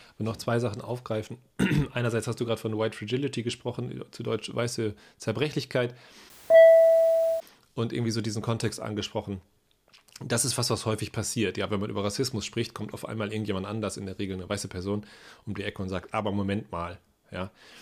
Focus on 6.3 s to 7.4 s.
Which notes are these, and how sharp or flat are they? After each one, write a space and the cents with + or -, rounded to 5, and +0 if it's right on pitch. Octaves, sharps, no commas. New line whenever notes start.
E5 -10